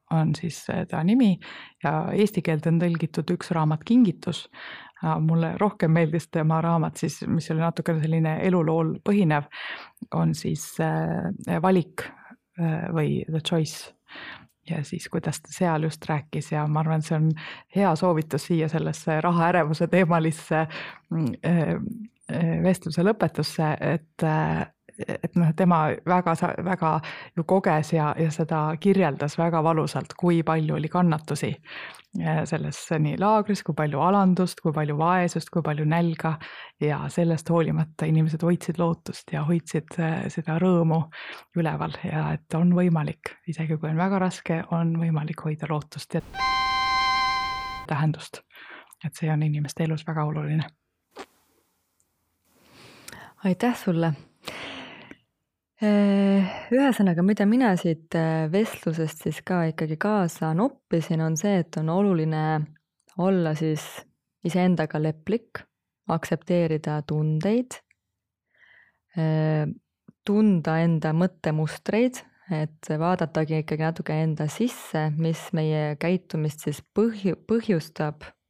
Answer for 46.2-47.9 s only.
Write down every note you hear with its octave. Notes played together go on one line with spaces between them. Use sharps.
G5 C6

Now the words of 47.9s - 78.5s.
tähendust. et see on inimeste elus väga oluline. aitäh sulle Äh, ühesõnaga, mida mina siit äh, vestlusest siis ka ikkagi kaasa noppisin, on see, et on oluline olla siis iseendaga leplik, aktsepteerida tundeid, äh, tunda enda mõttemustreid, et vaadatagi ikkagi natuke enda sisse, mis meie käitumist siis põhju-, põhjustab